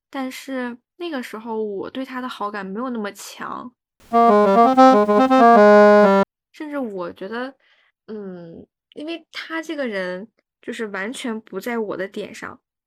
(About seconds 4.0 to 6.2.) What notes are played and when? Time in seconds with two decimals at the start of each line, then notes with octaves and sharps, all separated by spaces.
4.13 A#3
4.28 G#3
4.44 G3
4.55 A#3
4.65 C4
4.77 C4
4.92 G#3
5.07 G#3
5.18 C4
5.29 C4
5.39 A#3
5.55 G#3
6.03 G3